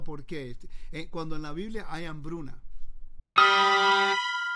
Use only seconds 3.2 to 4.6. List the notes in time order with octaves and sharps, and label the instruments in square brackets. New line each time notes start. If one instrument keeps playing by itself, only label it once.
[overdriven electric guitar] G3 [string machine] B5 [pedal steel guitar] D#6 [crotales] F6